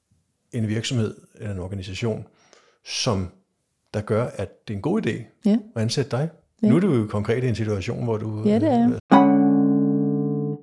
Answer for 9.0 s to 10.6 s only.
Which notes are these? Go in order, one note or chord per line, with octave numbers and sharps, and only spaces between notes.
D3 G#3 C#4 F#5 B5